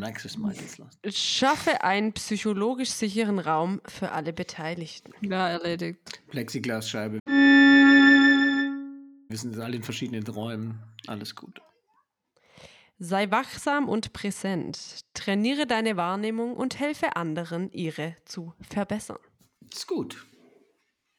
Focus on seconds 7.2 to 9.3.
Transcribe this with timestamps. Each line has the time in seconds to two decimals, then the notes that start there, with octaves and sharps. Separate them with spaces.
7.30 C#4 A6